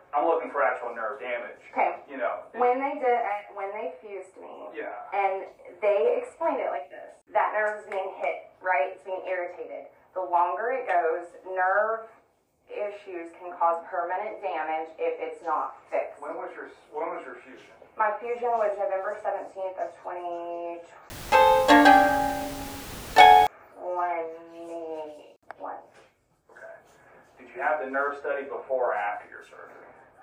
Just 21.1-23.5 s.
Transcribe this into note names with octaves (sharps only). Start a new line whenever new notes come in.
G#4 A4 C5
A#3 D4 C#5
C#4 G#4 D5 G5
A4 F#5 G#5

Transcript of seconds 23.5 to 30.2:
twenty-one. Okay. Did you have the nerve study before or after your surgery?